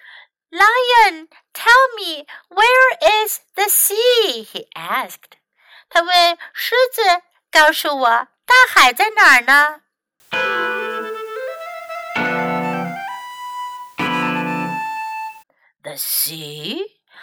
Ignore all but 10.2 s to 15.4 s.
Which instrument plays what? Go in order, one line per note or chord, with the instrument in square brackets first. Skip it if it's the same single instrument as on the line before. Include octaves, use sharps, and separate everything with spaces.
[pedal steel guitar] A3 E4 B4 [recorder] C5
[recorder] G4
F4
G4
A4
A4
A4
A4
A4
C5
E5
E5
F5
E5
F5
E5
F5
E5
F5
[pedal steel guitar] D3 F3 B3 D4 A4 [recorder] E5
[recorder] F5
E5
F5
E5
A5
G5
F5
G5
B5
[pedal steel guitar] D3 F3 B3 E4 B4 [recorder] B5
[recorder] B5
A5
A5
A5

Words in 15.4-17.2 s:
The sea?